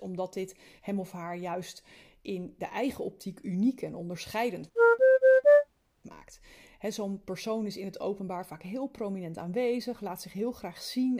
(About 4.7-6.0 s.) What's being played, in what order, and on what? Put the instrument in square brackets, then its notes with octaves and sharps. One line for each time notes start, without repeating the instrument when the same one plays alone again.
[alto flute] A#4
C5
C5
D5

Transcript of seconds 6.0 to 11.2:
maakt. Zo'n persoon is in het openbaar vaak heel prominent aanwezig, laat zich heel graag zien